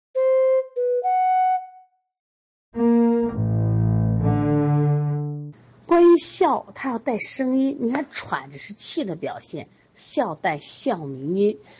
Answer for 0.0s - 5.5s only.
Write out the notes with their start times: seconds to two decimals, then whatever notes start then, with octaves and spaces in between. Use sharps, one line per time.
0.15 C5
0.76 B4
1.03 F#5
2.75 A#3
3.32 A1
4.23 D3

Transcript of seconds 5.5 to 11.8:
关于笑，它要带声音，你看喘着是气的表现，笑带笑鸣音。